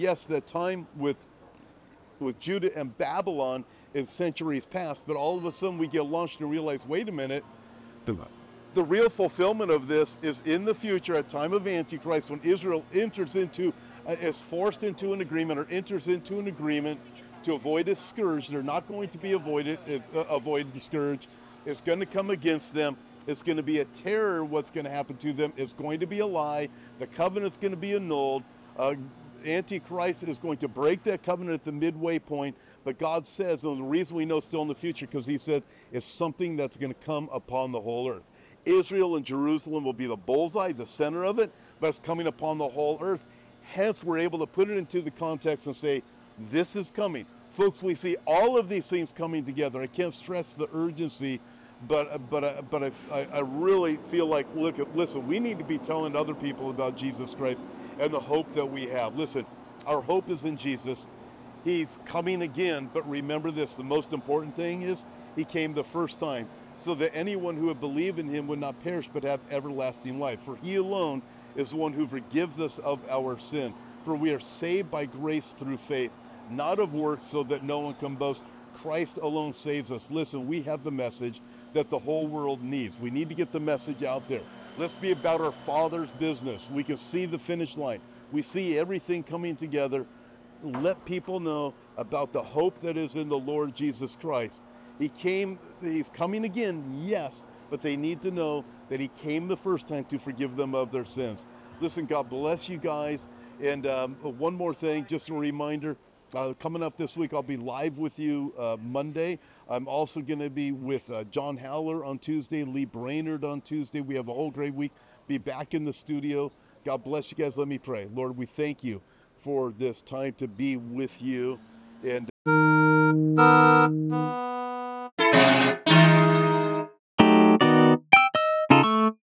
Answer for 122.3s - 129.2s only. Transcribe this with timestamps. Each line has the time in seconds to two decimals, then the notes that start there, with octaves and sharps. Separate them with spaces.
122.47 D#3 A#4
123.38 B3 A#4 E6
124.11 B3
125.19 E4 A4
125.32 B2 F3 G#3
125.86 D#3 G#3 D#4
127.19 F#3 A3 D#4 G4
127.61 D#3 B3 D#4 F#4 D5
128.13 G5 E6
128.35 D#5 E6
128.70 C#3 D#4 F4 A4
128.83 A3 C#6 E6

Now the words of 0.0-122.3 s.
yes, that time with, with Judah and Babylon in centuries past, but all of a sudden we get launched and realize, wait a minute, the real fulfillment of this is in the future at time of Antichrist when Israel enters into, uh, is forced into an agreement or enters into an agreement to avoid a scourge. They're not going to be avoided, uh, avoid the scourge. It's going to come against them. It's going to be a terror. What's going to happen to them? It's going to be a lie. The covenant's going to be annulled. Uh, Antichrist is going to break that covenant at the midway point. But God says, and the reason we know still in the future, because He said, is something that's going to come upon the whole earth. Israel and Jerusalem will be the bullseye, the center of it, but it's coming upon the whole earth. Hence, we're able to put it into the context and say, this is coming. Folks, we see all of these things coming together. I can't stress the urgency, but but but I, I really feel like look at listen. We need to be telling other people about Jesus Christ and the hope that we have. Listen, our hope is in Jesus. He's coming again, but remember this: the most important thing is He came the first time, so that anyone who would believe in Him would not perish but have everlasting life. For He alone is the one who forgives us of our sin. For we are saved by grace through faith not of works, so that no one can boast. Christ alone saves us. Listen, we have the message that the whole world needs. We need to get the message out there. Let's be about our Father's business. We can see the finish line, we see everything coming together. Let people know about the hope that is in the Lord Jesus Christ. He came, He's coming again, yes, but they need to know that He came the first time to forgive them of their sins. Listen, God bless you guys. And um, one more thing, just a reminder uh, coming up this week, I'll be live with you uh, Monday. I'm also going to be with uh, John Haller on Tuesday, Lee Brainard on Tuesday. We have a whole great week. Be back in the studio. God bless you guys. Let me pray. Lord, we thank you for this time to be with you. And